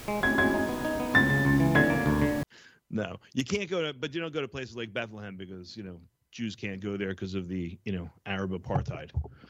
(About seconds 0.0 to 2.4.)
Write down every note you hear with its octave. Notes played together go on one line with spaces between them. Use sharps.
G#3
G#3 G#6
G#3 G#6
D#4
B3
D#4
B3
C#2 A6
C#3
C#2
E3
D3 G#6
A#3
D2
D3